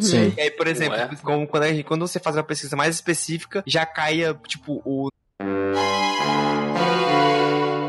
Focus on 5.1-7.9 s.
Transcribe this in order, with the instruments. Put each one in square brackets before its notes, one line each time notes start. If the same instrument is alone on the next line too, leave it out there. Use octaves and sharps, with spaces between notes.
[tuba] G2
[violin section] G#5 B5 C6
[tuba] D2
[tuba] F3 [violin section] F#4 B4 F5
[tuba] D3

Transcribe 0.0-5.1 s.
Sim. E aí, por exemplo, Ué. como quando, a gente- quando você fazia uma pesquisa mais específica, já caía, tipo, o